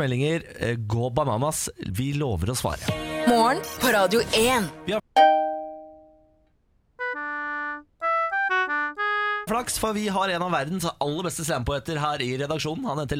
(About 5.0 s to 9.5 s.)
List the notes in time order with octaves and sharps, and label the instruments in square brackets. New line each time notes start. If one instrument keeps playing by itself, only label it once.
[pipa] D#4 G5
[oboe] B4
D4
E5
G5
F#4
D4
G#4